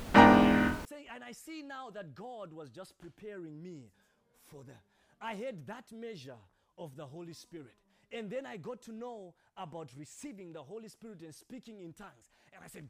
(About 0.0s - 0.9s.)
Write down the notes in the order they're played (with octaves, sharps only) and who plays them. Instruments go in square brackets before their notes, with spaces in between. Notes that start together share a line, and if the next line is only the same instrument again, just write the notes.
[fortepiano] E2 G#2 D4 A#4 G5 A#5